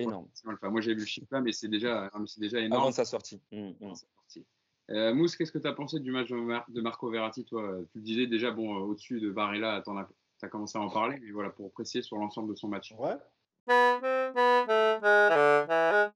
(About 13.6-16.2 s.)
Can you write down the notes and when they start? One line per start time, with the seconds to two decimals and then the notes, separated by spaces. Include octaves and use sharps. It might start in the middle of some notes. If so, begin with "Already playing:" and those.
13.69 B3
14.03 C4
14.36 B3
14.69 A3
15.02 G#3
15.29 E3
15.35 D3
15.69 E3
15.91 G#3